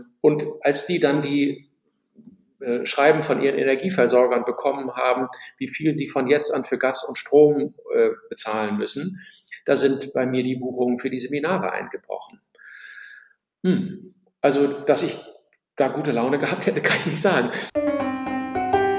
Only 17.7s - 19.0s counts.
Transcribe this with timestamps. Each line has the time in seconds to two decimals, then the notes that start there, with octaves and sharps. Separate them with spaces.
17.75 D4
17.87 C#4
18.00 C4
18.26 C4
18.55 F#4
18.73 G4